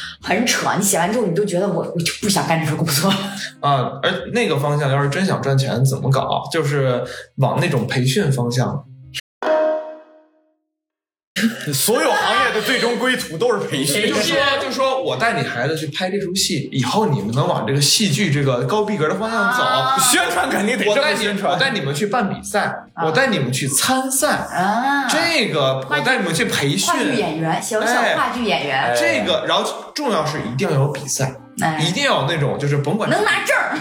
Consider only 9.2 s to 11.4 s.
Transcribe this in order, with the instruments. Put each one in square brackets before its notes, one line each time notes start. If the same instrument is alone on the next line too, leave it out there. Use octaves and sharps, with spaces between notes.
[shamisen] D#4 F4 B4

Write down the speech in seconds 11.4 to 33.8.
所有行业的最终归途都是培训就。说就说我带你孩子去拍这出戏，以后你们能往这个戏剧这个高逼格的方向走。啊宣传肯定得这我带你，么宣传。我带你们去办比赛，啊我带你们去参赛，啊，这个我带你们去培训话剧演员，小小哎话剧演员，哎这个，然后重要是一定要有比赛，哎一定要有那种就是甭管能拿证儿。